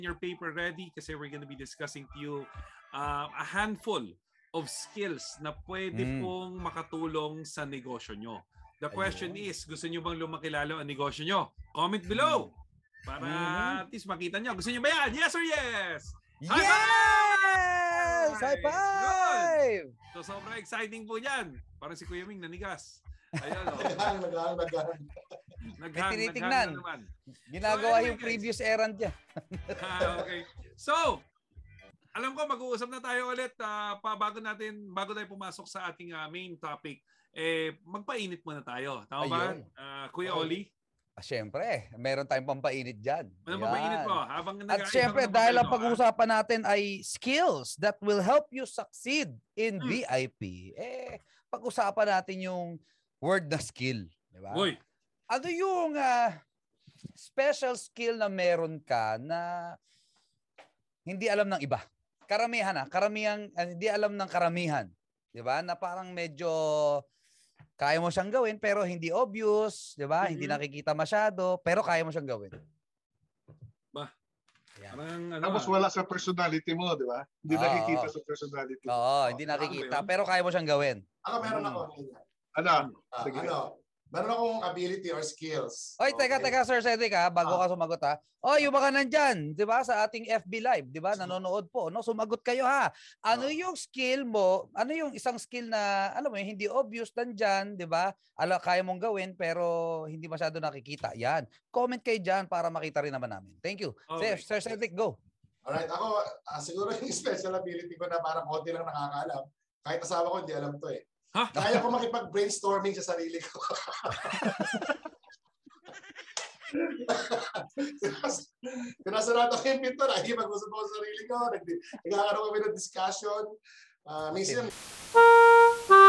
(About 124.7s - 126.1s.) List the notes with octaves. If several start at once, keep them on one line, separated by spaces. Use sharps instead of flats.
A#4
G4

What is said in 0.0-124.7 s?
your paper ready kasi we're going to be discussing to you uh, a handful of skills na pwede Mm. pong makatulong sa negosyo nyo. The question Ayun. is, gusto nyo bang lumakilalo ang negosyo nyo? Comment below para Mhm. at least makita nyo. Gusto nyo ba yan? Yes or yes? Yes! High five! So sobrang exciting po yan. Parang si Kuya Ming nanigas. Ayun o. Naghang, naghang, naghang. Naghang, tinitingnan. naman. Ginagawa So, yung previous errand niya. Ah, okay. So, alam ko mag-uusap na tayo ulit ah, pa bago natin bago tayo pumasok sa ating ah, main topic. Eh magpainit muna tayo. Tama ba? Ayun. Ah, Kuya Oo. Oli? Ah, syempre, meron tayong pampainit dyan. Ano Ayan. pa mainit mo? Habang At ng dahil ang pag-uusapan natin ay skills that will help you succeed in Hmm. VIP. Eh, pag-usapan natin yung word na skill. Di ba? Uy, Ano yung ah, special skill na meron ka na hindi alam ng iba? Karamihan ah, karamihan, ah, hindi alam ng karamihan. Di ba? Na parang medyo kaya mo siyang gawin pero hindi obvious, di ba? Hindi Mhm. nakikita masyado, pero kaya mo siyang gawin. Ba? Yan. parang ano Tapos ah. wala sa personality mo, di ba? Hindi Oo. nakikita sa personality mo. Oo, hindi Tama ba nakikita, pero kaya mo siyang gawin. Ako meron ako. Ano? Ah, Sige. ano, meron akong ability or skills. Oy, teka, Okay? teka, Sir Cedric ha, bago Ah. ka sumagot ha. Oh, yung mga nandyan, 'di ba, sa ating FB Live, 'di ba? Nanonood po, no? Sumagot kayo ha. Ano Ah. yung skill mo? Ano yung isang skill na alam mo, hindi obvious nandyan, 'di ba? Ala kaya mong gawin pero hindi masyado nakikita. Yan. Comment kayo diyan para makita rin naman namin. Thank you. Okay. Sir, Sir Cedric, go. Alright, ako, ah, siguro yung special ability ko na parang konti lang nakakaalam. Kahit asawa ko, hindi alam to eh. Ha? Kaya ko makipag-brainstorming sa sarili ko. Pinasarado ko yung pinto, hindi mag-usap ako sa sarili ko. Nag- Nagkakaroon kami ng discussion. Ah, minsan,